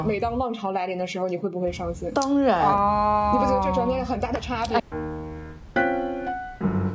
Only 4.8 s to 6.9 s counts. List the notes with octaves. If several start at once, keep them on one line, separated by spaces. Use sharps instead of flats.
D#2
C4 C#4 F4 G5 F#6 B6
F#5
G1 F#2